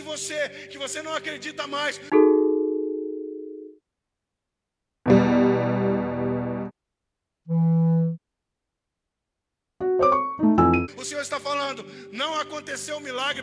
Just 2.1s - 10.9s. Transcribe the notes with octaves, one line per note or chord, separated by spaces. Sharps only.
D#4 F#4 G#4 A4
E2 B2 G3
E3
F#4
C5 C#5 D6
C#6
A3 D#4
F2 E3 G#5 E6
D#7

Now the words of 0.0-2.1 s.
de você que você não acredita mais,